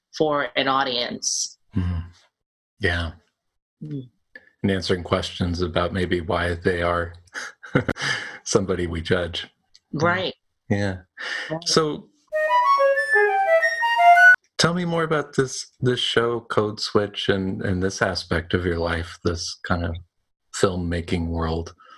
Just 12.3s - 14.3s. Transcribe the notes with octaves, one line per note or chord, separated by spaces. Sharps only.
D#5
B5
C#6
C#5
A6
G#4
G5
E5
A#6
A#5
F5
F#6